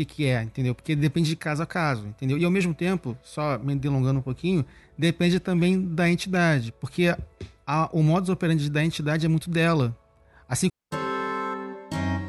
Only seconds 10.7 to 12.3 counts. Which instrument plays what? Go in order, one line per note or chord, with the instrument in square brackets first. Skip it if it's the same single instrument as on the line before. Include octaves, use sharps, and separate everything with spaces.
[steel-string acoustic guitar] G3 C4 C#5 [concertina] A4 C5
[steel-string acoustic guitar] F#2 C4 D#4 [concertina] C#4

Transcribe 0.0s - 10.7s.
que, que é, entendeu? Porque depende de caso a caso, entendeu? E ao mesmo tempo, só me delongando um pouquinho, depende também da entidade, porque a- o modus operandi da entidade é muito dela. Assim